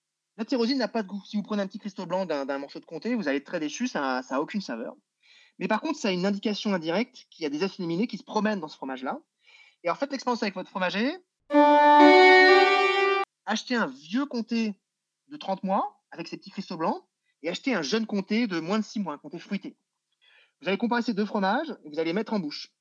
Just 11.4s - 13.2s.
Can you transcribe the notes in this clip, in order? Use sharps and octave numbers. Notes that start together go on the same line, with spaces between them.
D4
F#4
G4